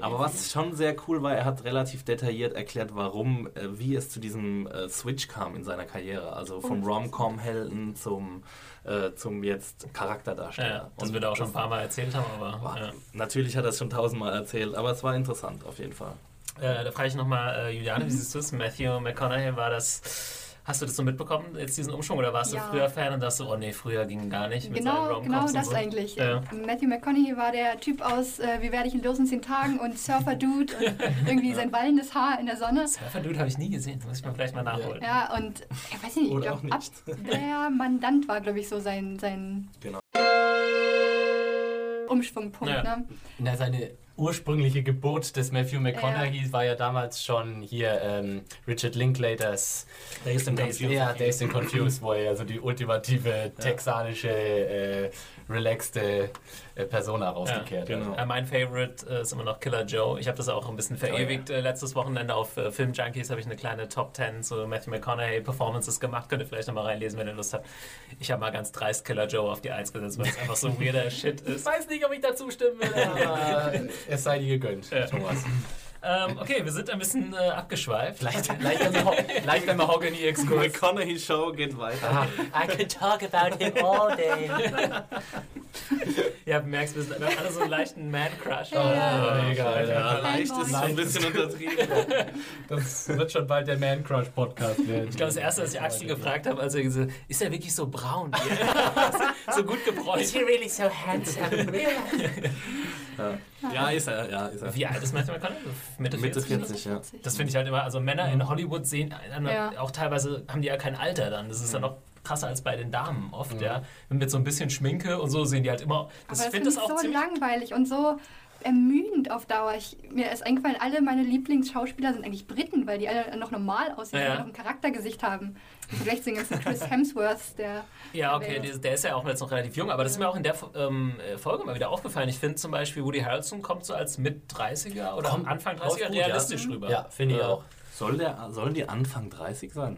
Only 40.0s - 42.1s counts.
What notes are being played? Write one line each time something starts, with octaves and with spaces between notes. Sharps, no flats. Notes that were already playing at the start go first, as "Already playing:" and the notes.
A#3 C5 F5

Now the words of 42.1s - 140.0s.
Umschwungpunkt. Ja. Ne? Na, seine ursprüngliche Geburt des Matthew McConaughey war ja damals schon hier ähm, Richard Linklaters Dazed and Confused. Ja, Dazed and Confused, wo er ja so die ultimative texanische, äh, relaxte äh, Persona rausgekehrt Ja, genau. hat. Äh, mein Favorite äh, ist immer noch Killer Joe. Ich habe das auch ein bisschen verewigt. Äh, letztes Wochenende auf äh, Film Junkies habe ich eine kleine Top 10 zu Matthew McConaughey Performances gemacht. Könnt ihr vielleicht nochmal reinlesen, wenn ihr Lust habt. Ich habe mal ganz dreist Killer Joe auf die 1 gesetzt, weil es einfach so weirder Shit Ich ist. weiß nicht, ob ich da zustimmen will, aber es sei dir gegönnt, Ja. Thomas. Ähm, okay, wir sind ein bisschen äh, abgeschweift. Leicht, leichter, Maho leichter Mahogany-Exkurs. McConaughey Show geht weiter. Ah, I could talk about him all day. Ja, du merkst, wir sind alle so einen leichten Man-Crush. Ja. mega, Alter. Ja, leicht ist so ein bisschen untertrieben. Das wird schon bald der Man-Crush-Podcast werden. Ich glaube, das erste, was ich Axel gefragt habe, also so, ist er wirklich so braun? so gut gebräunt. Is he really so handsome? Ja, ist er, ja, ist er. Wie alt ist Matthew McConaughey? Mitte 40. Mitte 40, ja. Das finde ich halt immer, also Männer in Hollywood sehen, Ja. auch teilweise haben die ja kein Alter dann. Das ist dann noch krasser als bei den Damen oft, ja. Mit so ein bisschen Schminke und so sehen die halt immer. Das, Aber ich das finde finde das ich auch so ziemlich. langweilig und so ermüdend auf Dauer. Ich, mir ist eingefallen, alle meine Lieblingsschauspieler sind eigentlich Briten, weil die alle noch normal aussehen Ja, ja. und noch ein Charaktergesicht haben. Im Vergleich zu den ganzen Chris Hemsworths, der Ja, okay, der- der, ist ja auch jetzt noch relativ jung, aber das ist mir auch in der ähm, Folge mal wieder aufgefallen. Ich finde zum Beispiel, Woody Harrelson kommt so als Mit-30er oder Kommt Anfang raus 30er gut, realistisch ja. rüber. Ja, finde ich Äh, auch. Soll der, sollen die Anfang 30 sein?